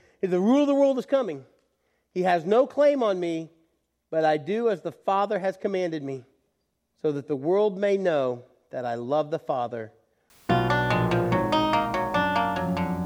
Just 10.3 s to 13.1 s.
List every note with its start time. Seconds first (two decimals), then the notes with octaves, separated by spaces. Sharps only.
10.49 B1 B2 F4
10.70 D4
10.90 A#1 A#2 G#3
11.11 F3
11.32 G#1 G#2 F#3
11.52 D#4
11.73 A#3
11.94 F#3
12.14 F#2 D4
12.36 A#3
12.56 F2 F#3
12.66 F#2
12.75 F2 D3